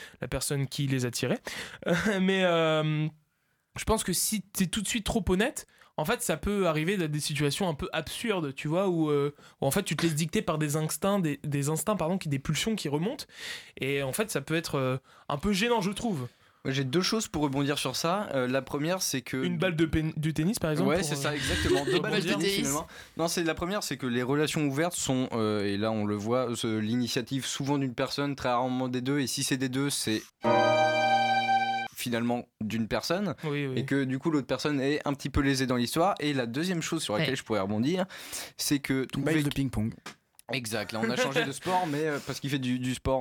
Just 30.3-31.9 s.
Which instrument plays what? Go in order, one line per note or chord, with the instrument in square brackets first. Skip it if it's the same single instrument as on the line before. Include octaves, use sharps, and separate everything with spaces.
[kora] A#2 D#4 B4 [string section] G5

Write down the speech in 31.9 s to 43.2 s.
finalement d'une personne, Oui, oui. et que du coup l'autre personne est un petit peu lésée dans l'histoire. Et la deuxième chose sur laquelle Ouais. je pourrais rebondir, c'est que trouver Balle de ping-pong. Exact, là on a changé de sport, mais euh, parce qu'il fait du, du sport,